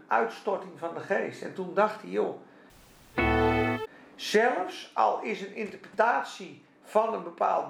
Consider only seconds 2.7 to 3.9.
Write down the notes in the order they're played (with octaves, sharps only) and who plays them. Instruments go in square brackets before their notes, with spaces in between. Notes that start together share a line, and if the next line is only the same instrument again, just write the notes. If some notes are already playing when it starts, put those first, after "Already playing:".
[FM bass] C#2 [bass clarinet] A2 [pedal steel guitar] B3 F#4 E5 [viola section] A4